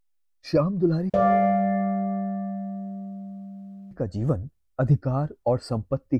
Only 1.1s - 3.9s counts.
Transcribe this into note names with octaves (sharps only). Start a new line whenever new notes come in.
G3 D5 F5